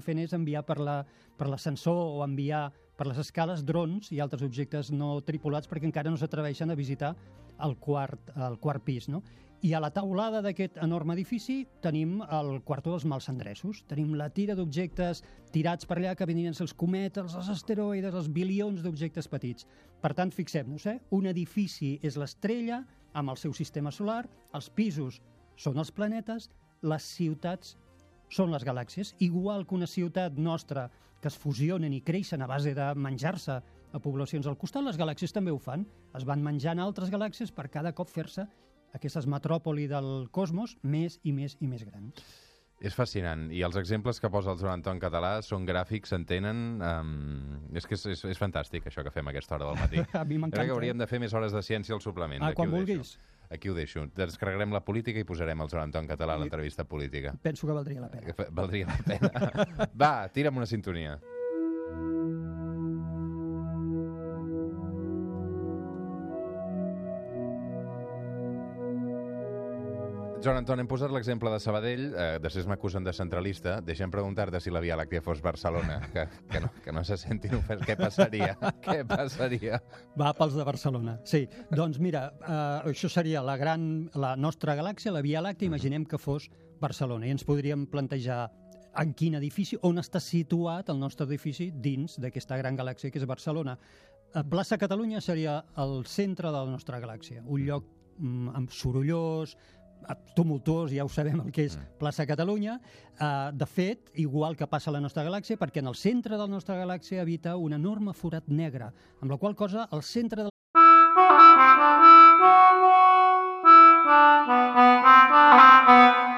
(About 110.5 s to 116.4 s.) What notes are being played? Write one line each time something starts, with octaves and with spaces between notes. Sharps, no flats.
E4
F#4
D4
E4
C4
D4
E4
F#4
F#4
E4
D4
B3
B3
C4
D4
B3
C4
B3